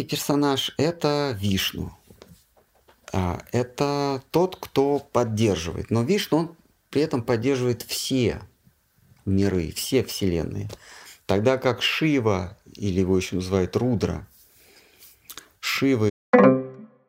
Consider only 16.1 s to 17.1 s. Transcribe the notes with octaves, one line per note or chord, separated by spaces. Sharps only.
B3
G2
C3